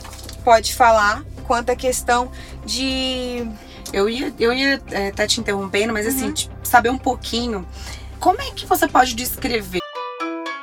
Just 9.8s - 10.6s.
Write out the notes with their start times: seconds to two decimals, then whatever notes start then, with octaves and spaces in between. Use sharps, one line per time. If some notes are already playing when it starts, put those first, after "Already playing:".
Already playing: D5
9.95 B4
10.20 E4
10.46 C#4